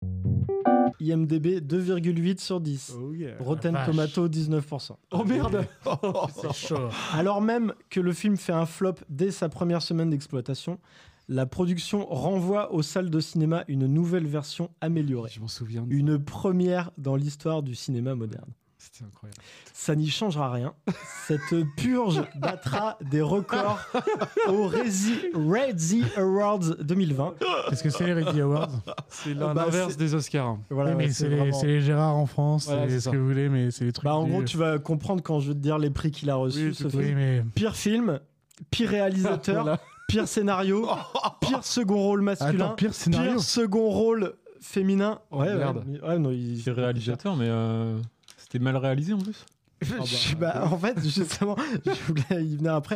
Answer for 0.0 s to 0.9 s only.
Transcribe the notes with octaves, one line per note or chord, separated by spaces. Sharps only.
F#2
F#2 A2 C3
G4
B3 C4 F4 D5 F#5 G5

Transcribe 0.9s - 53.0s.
IMDB, 2,8 sur 10. Rotten La vache. Tomato, 19%. Oh merde C'est chaud. alors même que le film fait un flop dès sa première semaine d'exploitation, la production renvoie aux salles de cinéma une nouvelle version améliorée. Je m'en souviens. Une première dans l'histoire du cinéma moderne. C'était incroyable. Ça n'y changera rien. Cette purge battra des records aux Rezi- Razzie Awards 2020. Qu'est-ce que c'est les Ready Awards? C'est Bah, l'inverse des Oscars. Voilà, Oui, ouais, mais c'est les, vraiment- c'est les Gérard en France, Voilà, c'est ce que vous voulez, mais c'est les trucs. Bah, en du- gros, tu vas comprendre quand je vais te dire les prix qu'il a reçus. Oui, ce tout- film. oui, mais- Pire film, pire réalisateur, Voilà. Pire scénario, pire second rôle masculin, Attends, pire scénario. second rôle féminin. Ouais, ouais, merde. mais- ouais, non, il- C'est réalisateur, mais euh, c'était mal réalisé en plus. Je- bah, en fait, justement, je voulais y venir après.